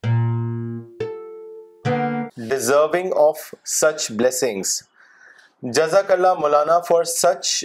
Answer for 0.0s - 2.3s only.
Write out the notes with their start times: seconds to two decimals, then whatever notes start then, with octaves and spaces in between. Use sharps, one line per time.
0.04 A#2
1.00 A4
1.85 D3 A#3 B3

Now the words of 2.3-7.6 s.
deserving of such blessings جزاک Allah Maulana for such